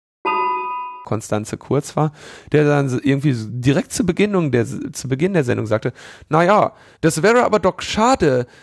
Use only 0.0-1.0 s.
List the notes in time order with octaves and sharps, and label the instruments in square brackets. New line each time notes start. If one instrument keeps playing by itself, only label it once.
[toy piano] F#4 A5 B5 D#6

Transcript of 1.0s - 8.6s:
Konstanze Kurz war, der dann irgendwie direkt zu Beginn der, zu Beginn der Sendung sagte, na ja, das wäre aber doch schade,